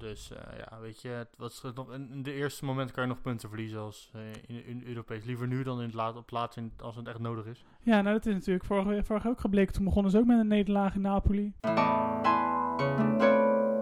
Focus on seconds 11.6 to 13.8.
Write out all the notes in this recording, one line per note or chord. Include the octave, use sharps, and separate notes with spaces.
A2 E3
E2 D5 D#5 A5 C#6 D6
E4 B4 G#5 A5 C6
C#3 C#6
A3 D4
C4 F4 A4 B4 C#5 D5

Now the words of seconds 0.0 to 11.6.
Dus eh, ja, weet je, het was nog, in de eerste moment kan je nog punten verliezen als eh, in, in Europees. Liever nu dan in het laat, op laatst in- als het echt nodig is. Ja, nou dat is natuurlijk vorige, vorige ook gebleken. Toen begonnen ze ook met een nederlaag in Napoli.